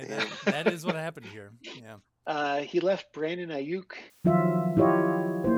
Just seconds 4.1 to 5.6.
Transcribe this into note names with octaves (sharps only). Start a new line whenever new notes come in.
D#3 F3 F#3 F4 E5
E4 F4 G4 C#5 D#5
A#3 E4 C5